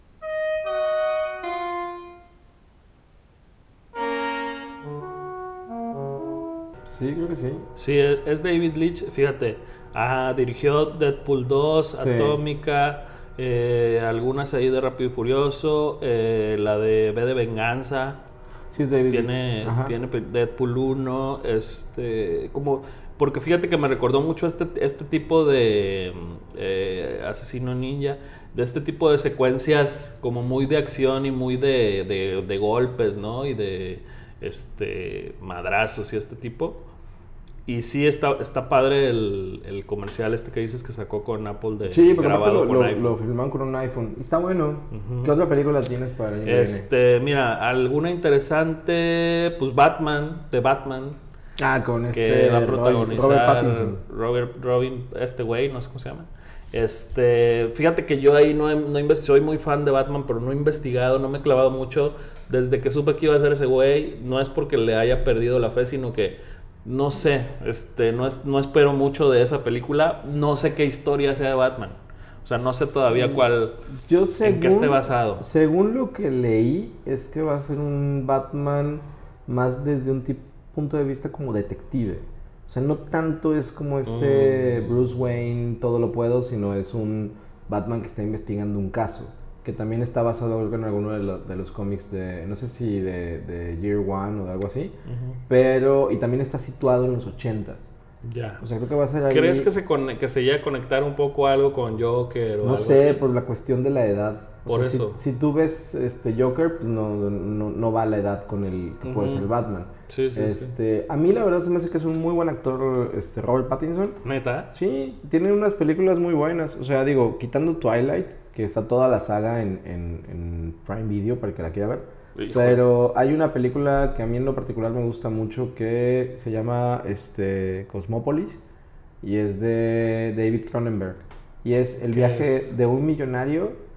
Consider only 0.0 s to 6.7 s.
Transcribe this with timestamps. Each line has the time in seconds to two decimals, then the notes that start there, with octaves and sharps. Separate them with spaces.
0.23 D#5
0.66 F#4 D#5
1.44 F4
3.96 A#3 C#4 A#4
4.81 D3
5.01 F#4
5.67 A#3
5.93 C#3
6.18 E4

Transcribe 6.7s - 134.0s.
Sí, creo que sí. Sí, es es David Leitch, fíjate. Ah, dirigió Deadpool 2, Sí. Atómica, eh, algunas ahí de Rápido y Furioso, eh, la de B de Venganza. Sí, es David. Tiene, tiene Deadpool 1, este, como, porque fíjate que me recordó mucho este, este tipo de mm, eh, asesino ninja, de este tipo de secuencias como muy de acción y muy de, de- de golpes, ¿no? Y de este madrazos y este tipo. Y sí está, está padre el, el comercial este que dices que sacó con Apple de Sí, porque grabado lo, con lo, iPhone. lo filmaron con un iPhone. Está bueno. ¿Qué otra película tienes para que viene? Este, mira, alguna interesante, pues Batman, de Batman, Ah, con que este. va a protagonizar Robert Pattinson. Robert, Robin, este güey, no sé cómo se llama. Este, fíjate que yo ahí no, he, no inves- soy muy fan de Batman, pero no he investigado, no me he clavado mucho. Desde que supe que iba a ser ese güey, no es porque le haya perdido la fe, sino que no sé, este, no, es, no espero mucho de esa película. No sé qué historia sea de Batman. O sea, no sé todavía cuál, Yo según, en qué esté basado. Según lo que leí, es que va a ser un Batman más desde un punto de vista como detective. O sea, no tanto es como este Mm. Bruce Wayne, todo lo puedo, sino es un Batman que está investigando un caso. Que también está basado en alguno de, lo- de los cómics de, no sé si de, de Year One o de algo así. Pero, y también está situado en los 80s. Ya. O sea, creo que va a ser ahí... ¿Crees que se, que se llegue a conectar un poco algo con Joker o No algo sé, así? por la cuestión de la edad. O Por sea, eso. Si, tú ves este Joker, pues no, no, no va a la edad con el que puede ser Batman. Sí, sí, sí. este, A mí la verdad se me hace que es un muy buen actor este, Robert Pattinson. Neta. Sí, tiene unas películas muy buenas. O sea, digo, quitando Twilight, que está toda la saga en, en- en Prime Video para que la quiera ver. Híjole. Pero hay una película que a mí en lo particular me gusta mucho que se llama este, Cosmópolis y es de David Cronenberg. Y es el ¿Qué viaje es? de un millonario